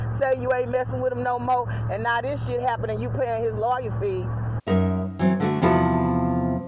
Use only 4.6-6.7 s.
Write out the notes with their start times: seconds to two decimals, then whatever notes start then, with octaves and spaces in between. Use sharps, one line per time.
4.67 F#2 D#4 A#4 E5
5.19 E3 F#3 C4
5.40 D3 A3 F#4
5.62 E2 C3 F3 E4 F#4 A4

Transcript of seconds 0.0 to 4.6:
say you ain't messing with him no more, and now this shit happening, you paying his lawyer fees.